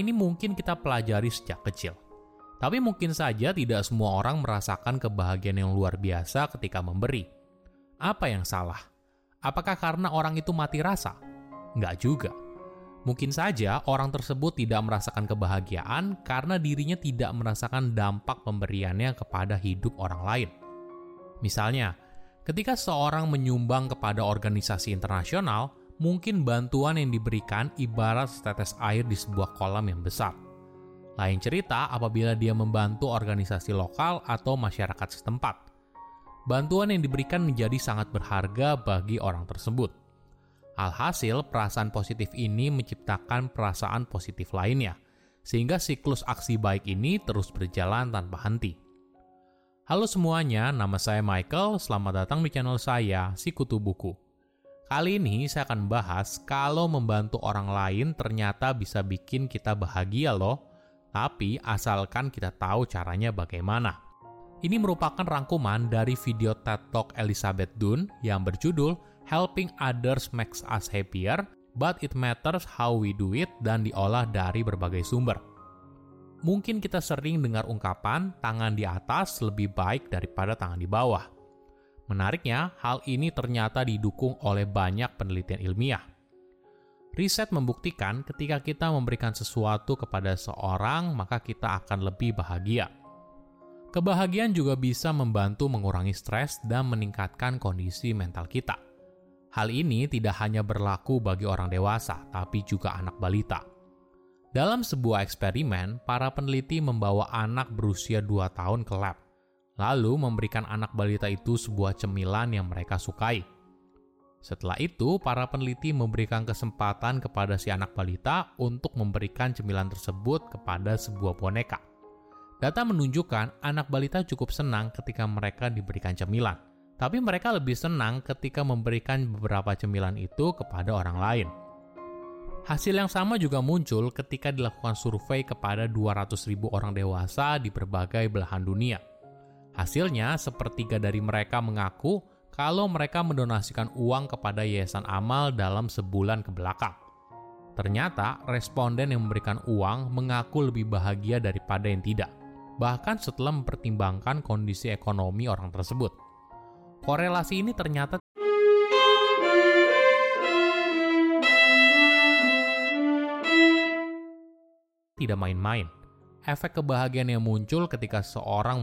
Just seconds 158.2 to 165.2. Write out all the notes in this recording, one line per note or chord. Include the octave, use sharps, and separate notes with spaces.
G#4
C5
F4 D5
C5
F4 E5
E4
C4 E5
D4
C4
D4
E4 E5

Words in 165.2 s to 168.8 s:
tidak main-main. Efek kebahagiaan yang muncul ketika seorang